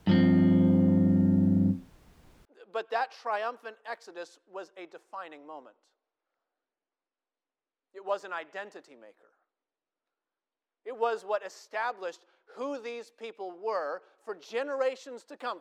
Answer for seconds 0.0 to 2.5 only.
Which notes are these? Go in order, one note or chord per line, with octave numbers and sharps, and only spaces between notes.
G2 F3 C4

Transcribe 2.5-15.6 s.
but that triumphant Exodus was a defining moment. It was an identity maker. It was what established who these people were for generations to come.